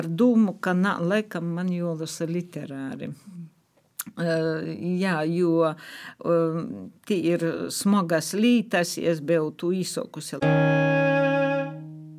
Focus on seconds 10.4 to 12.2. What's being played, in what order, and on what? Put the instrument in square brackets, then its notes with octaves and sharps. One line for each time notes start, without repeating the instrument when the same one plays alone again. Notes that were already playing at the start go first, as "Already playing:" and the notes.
[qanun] D#3 [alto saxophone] C#4